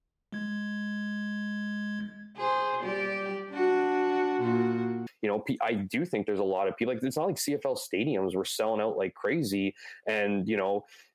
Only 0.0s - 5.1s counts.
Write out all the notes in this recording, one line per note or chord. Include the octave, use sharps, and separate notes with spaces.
G#3 G#6
G#4 C5
G3 G4 D5
D4 F#4
A#2 F#4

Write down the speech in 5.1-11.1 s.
you know, I do think there's a lot of people like it's not like CFL stadiums were selling out like crazy, and you know,